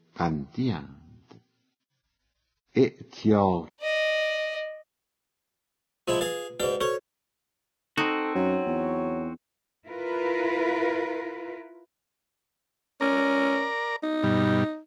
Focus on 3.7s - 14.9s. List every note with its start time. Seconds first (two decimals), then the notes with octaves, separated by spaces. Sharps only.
3.81 D5 D#5
6.08 F3 G#3 E4 F4
6.21 G#4 B4 F5
6.60 G#2 F#4 B4 D5 G5
6.80 F#4 A4 C5 C#5
7.98 C4 D#4 F#4 A4
8.35 F#2 F#3
8.67 E2
9.87 E4 F4 A#4 B4
13.01 C#4 A#4 D5 A#5
14.03 D#4
14.23 G2 B2 G3